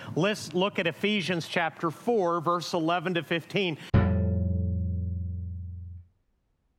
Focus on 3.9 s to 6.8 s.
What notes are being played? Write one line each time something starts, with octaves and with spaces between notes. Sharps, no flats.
F2 A2 F3 G3